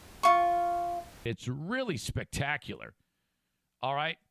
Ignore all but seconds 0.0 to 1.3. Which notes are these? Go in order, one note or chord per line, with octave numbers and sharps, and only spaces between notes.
F4 C#6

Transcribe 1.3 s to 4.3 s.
It's really spectacular. All right.